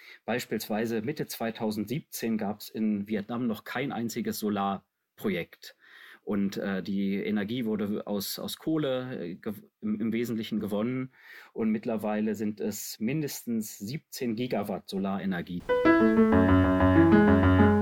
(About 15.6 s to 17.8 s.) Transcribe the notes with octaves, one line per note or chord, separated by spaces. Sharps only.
B4
E4
A3
A3
F#2
F#2
F#2
F#2
E3
G#3
F#2
F#2
G#3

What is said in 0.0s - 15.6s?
beispielsweise Mitte 2017 gab es in Vietnam noch kein einziges Solarprojekt. Und äh, die Energie wurde aus, aus Kohle äh, im, im, Wesentlichen gewonnen. Und mittlerweile sind es mindestens 17 Gigawatt Solarenergie,